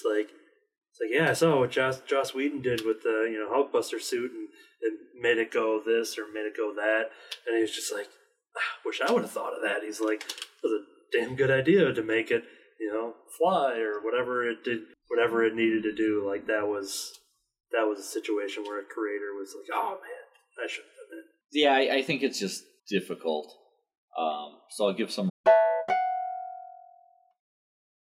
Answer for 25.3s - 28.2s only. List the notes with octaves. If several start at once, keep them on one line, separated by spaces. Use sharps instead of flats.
B4 C#5 E5 A5
F5 F#5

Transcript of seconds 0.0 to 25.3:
like it's like, yeah, I saw what Joss, Joss Whedon did with the you know Hulkbuster suit and, and made it go this or made it go that, and he was just like, ah, wish I would have thought of that. He's like, it was a damn good idea to make it you know fly or whatever it did, whatever it needed to do. Like that was that was a situation where a creator was like, oh man, I should have done. Yeah, I, I think it's just difficult. Um, so I'll give some